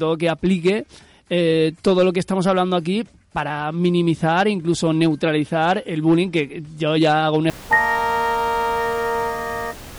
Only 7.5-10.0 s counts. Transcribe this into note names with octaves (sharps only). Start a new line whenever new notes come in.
A#3 A#4 D#5 A5 A#6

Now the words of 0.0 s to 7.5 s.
todo que aplique eh, todo lo que estamos hablando aquí para minimizar e incluso neutralizar el bullying, que yo ya hago un